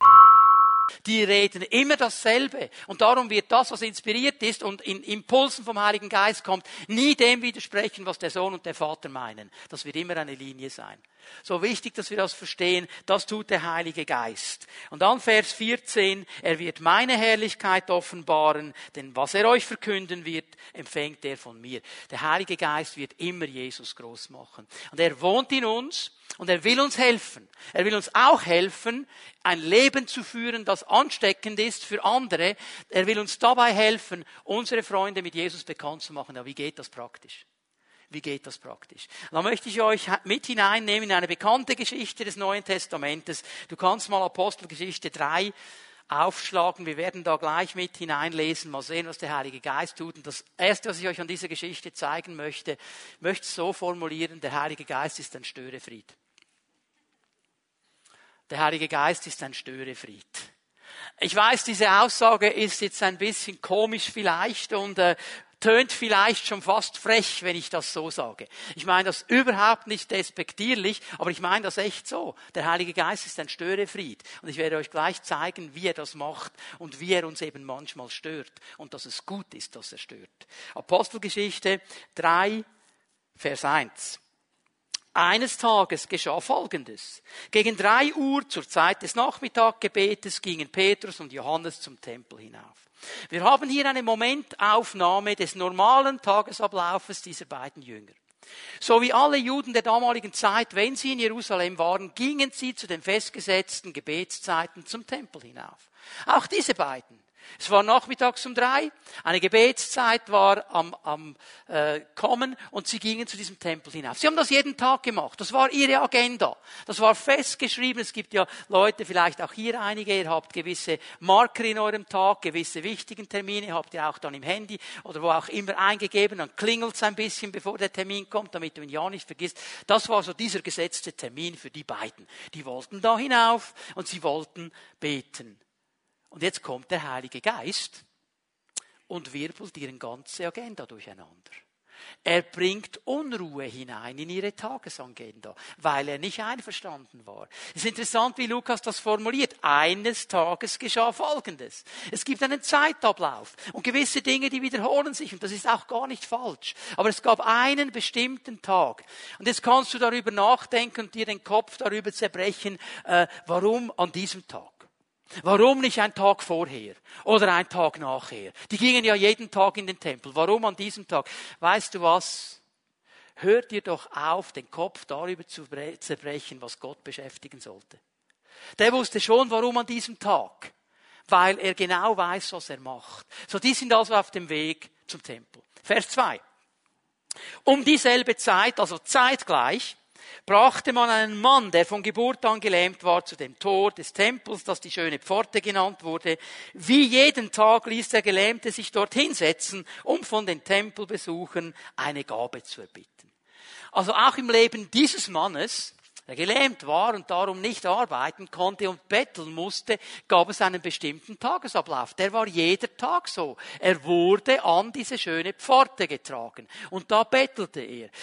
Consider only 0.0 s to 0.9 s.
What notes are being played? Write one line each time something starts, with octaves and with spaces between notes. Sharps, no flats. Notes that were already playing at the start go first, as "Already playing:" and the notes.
C6 C#6 E6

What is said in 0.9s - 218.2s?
Die reden immer dasselbe. Und darum wird das, was inspiriert ist und in Impulsen vom Heiligen Geist kommt, nie dem widersprechen, was der Sohn und der Vater meinen. Das wird immer eine Linie sein. So wichtig, dass wir das verstehen, das tut der Heilige Geist. Und dann Vers 14, er wird meine Herrlichkeit offenbaren, denn was er euch verkünden wird, empfängt er von mir. Der Heilige Geist wird immer Jesus groß machen. Und er wohnt in uns, und er will uns helfen. Er will uns auch helfen, ein Leben zu führen, das ansteckend ist für andere. Er will uns dabei helfen, unsere Freunde mit Jesus bekannt zu machen. Ja, wie geht das praktisch? Wie geht das praktisch? Da möchte ich euch mit hineinnehmen in eine bekannte Geschichte des Neuen Testamentes. Du kannst mal Apostelgeschichte 3 aufschlagen. Wir werden da gleich mit hineinlesen, mal sehen, was der Heilige Geist tut. Und das Erste, was ich euch an dieser Geschichte zeigen möchte, möchte es so formulieren, der Heilige Geist ist ein Störefried. Der Heilige Geist ist ein Störefried. Ich weiß, diese Aussage ist jetzt ein bisschen komisch vielleicht und äh, tönt vielleicht schon fast frech, wenn ich das so sage. Ich meine das überhaupt nicht despektierlich, aber ich meine das echt so. Der Heilige Geist ist ein Störefried. Und ich werde euch gleich zeigen, wie er das macht und wie er uns eben manchmal stört und dass es gut ist, dass er stört. Apostelgeschichte 3, Vers 1. Eines Tages geschah Folgendes. Gegen drei Uhr zur Zeit des Nachmittaggebetes gingen Petrus und Johannes zum Tempel hinauf. Wir haben hier eine Momentaufnahme des normalen Tagesablaufes dieser beiden Jünger. So wie alle Juden der damaligen Zeit, wenn sie in Jerusalem waren, gingen sie zu den festgesetzten Gebetszeiten zum Tempel hinauf. Auch diese beiden es war nachmittags um drei, eine Gebetszeit war am, am äh, Kommen und sie gingen zu diesem Tempel hinauf. Sie haben das jeden Tag gemacht. Das war ihre Agenda. Das war festgeschrieben. Es gibt ja Leute, vielleicht auch hier einige, ihr habt gewisse Marker in eurem Tag, gewisse wichtigen Termine, habt ihr auch dann im Handy oder wo auch immer eingegeben, dann klingelt es ein bisschen, bevor der Termin kommt, damit du ihn ja nicht vergisst. Das war so dieser gesetzte Termin für die beiden. Die wollten da hinauf und sie wollten beten. Und jetzt kommt der Heilige Geist und wirbelt ihre ganze Agenda durcheinander. Er bringt Unruhe hinein in ihre Tagesagenda, weil er nicht einverstanden war. Es ist interessant, wie Lukas das formuliert. Eines Tages geschah Folgendes. Es gibt einen Zeitablauf und gewisse Dinge, die wiederholen sich und das ist auch gar nicht falsch. Aber es gab einen bestimmten Tag. Und jetzt kannst du darüber nachdenken und dir den Kopf darüber zerbrechen, äh, warum an diesem Tag. Warum nicht ein Tag vorher oder ein Tag nachher? Die gingen ja jeden Tag in den Tempel. Warum an diesem Tag? Weißt du was? Hört ihr doch auf, den Kopf darüber zu zerbrechen, was Gott beschäftigen sollte. Der wusste schon, warum an diesem Tag. Weil er genau weiß, was er macht. So, die sind also auf dem Weg zum Tempel. Vers 2. Um dieselbe Zeit, also zeitgleich, brachte man einen Mann, der von Geburt an gelähmt war, zu dem Tor des Tempels, das die schöne Pforte genannt wurde. Wie jeden Tag ließ der Gelähmte sich dort hinsetzen, um von den Tempelbesuchern eine Gabe zu erbitten. Also auch im Leben dieses Mannes der gelähmt war und darum nicht arbeiten konnte und betteln musste, gab es einen bestimmten Tagesablauf. Der war jeder Tag so. Er wurde an diese schöne Pforte getragen und da bettelte er.